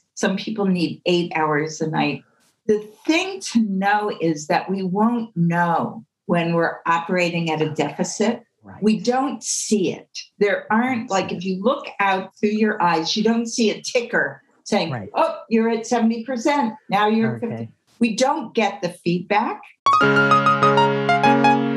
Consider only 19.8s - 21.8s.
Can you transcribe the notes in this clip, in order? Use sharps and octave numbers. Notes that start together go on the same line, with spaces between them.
C#6
D#6
C#3 G#3 C#4 F6
F6
D#6
D#6
C#3 G#3 C#4 D#6
A#5
F5
C#3 A#3 C#4 G#5
G#5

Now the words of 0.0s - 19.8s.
some people need eight hours a night. The thing to know is that we won't know when we're operating at a deficit Right. we don't see it. There aren't like if you look out through your eyes, you don't see a ticker saying, Right. "Oh, you're at seventy percent now. You're at 50. okay. We don't get the feedback,